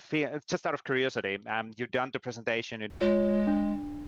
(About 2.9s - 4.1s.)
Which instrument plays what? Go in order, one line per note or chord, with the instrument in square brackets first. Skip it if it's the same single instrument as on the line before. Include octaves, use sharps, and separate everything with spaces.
[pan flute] G#3 [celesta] F4 C#5
[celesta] D4